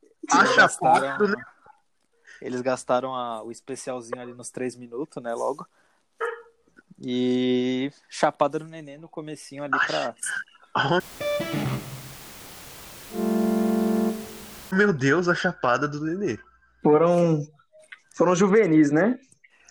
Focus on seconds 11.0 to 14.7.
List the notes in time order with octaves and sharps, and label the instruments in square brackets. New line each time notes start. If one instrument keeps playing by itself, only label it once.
[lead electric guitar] D5
E4
D3 G#3
C2
[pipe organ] G3 A3 F4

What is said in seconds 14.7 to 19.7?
meu Deus, a chapada do Nenê. Foram, foram juvenis, né?